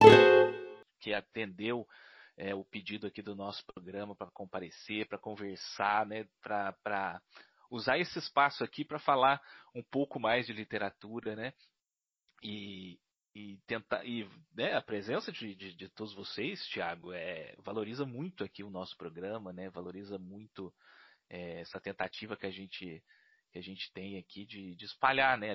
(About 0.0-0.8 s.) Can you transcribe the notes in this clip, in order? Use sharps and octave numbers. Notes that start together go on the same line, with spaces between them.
F#4 G#4 A4 C5 A5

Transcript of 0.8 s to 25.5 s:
que atendeu é, o pedido aqui do nosso programa para comparecer, para conversar, né? Para usar esse espaço aqui para falar um pouco mais de literatura, né? E, e tentar e né, a presença de, de, de todos vocês, Tiago, é, valoriza muito aqui o nosso programa, né? Valoriza muito é, essa tentativa que a gente que a gente tem aqui de, de espalhar né, a